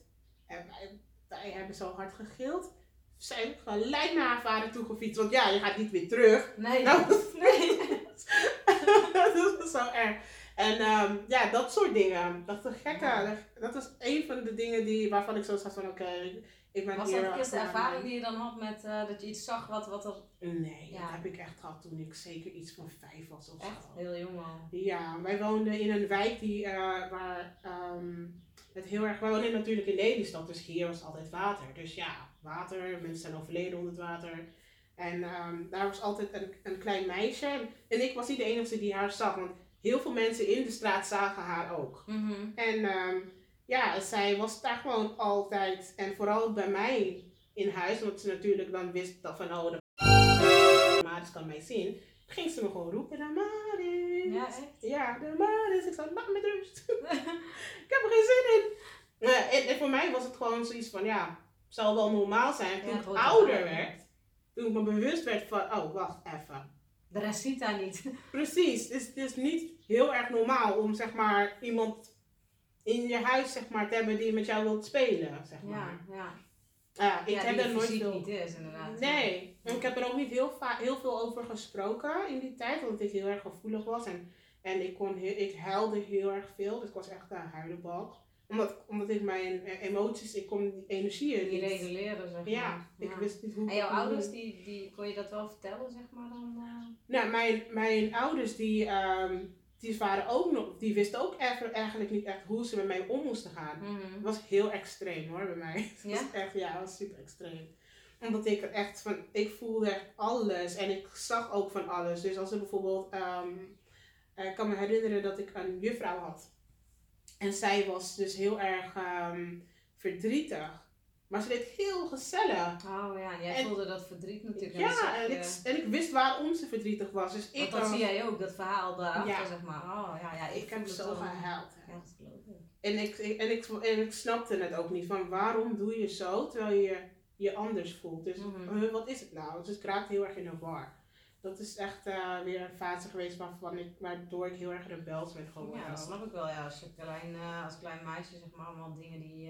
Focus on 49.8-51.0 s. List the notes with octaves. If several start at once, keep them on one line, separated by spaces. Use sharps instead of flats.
G#1 G5 F6
F4 G4 C#5 E5 E6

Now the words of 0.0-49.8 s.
En wij, wij hebben zo hard gegild. Zijn gelijk naar haar vader toe gefietst. Want ja, je gaat niet weer terug. Nee. Nou, nee. dat was zo erg. En ehm, ja, dat soort dingen. Dat is gekke. Dat is een van de dingen die, waarvan ik zo zat van oké, ik ben Was dat de eerste ervaring die je dan had met eh, dat je iets zag wat, wat er Nee, Ja. dat heb ik echt gehad toen ik zeker iets van vijf was of echt zo. heel jong al. Ja, wij woonden in een wijk die, eh, waar ehm, het heel erg... Wij woonden natuurlijk in Lelystad, dus hier was altijd water. Dus ja, water, mensen zijn overleden onder het water. En ehm, daar was altijd een, een klein meisje. En, en ik was niet de enige die haar zag, want heel veel mensen in de straat zagen haar ook. Mhm. En ehm, ja, zij was daar gewoon altijd. En vooral bij mij in huis, want ze natuurlijk dan wist dat van, oh, de